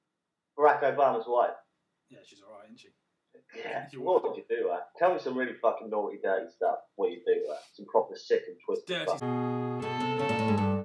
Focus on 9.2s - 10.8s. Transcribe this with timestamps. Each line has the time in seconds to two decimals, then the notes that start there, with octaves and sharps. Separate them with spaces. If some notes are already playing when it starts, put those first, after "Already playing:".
Already playing: B2 G#4
9.82 B2 A4
10.00 C3
10.19 C#3 A4
10.29 A#2
10.39 A2
10.48 G#2
10.58 G2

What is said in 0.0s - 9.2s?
Barack Obama's wife. Yeah, she's alright, isn't she? Yeah. You What would you do, her? Tell me some really fucking naughty, dirty stuff. What you do, her? Some proper sick and twisted Dirty stuff.